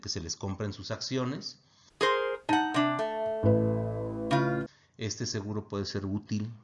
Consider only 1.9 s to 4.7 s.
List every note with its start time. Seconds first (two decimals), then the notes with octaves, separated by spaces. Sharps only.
2.01 G#4 A#4 C5
2.49 D#4 F#5 A5
2.74 C3 D4
2.99 A3
3.43 A1 B4
4.31 C#3 F4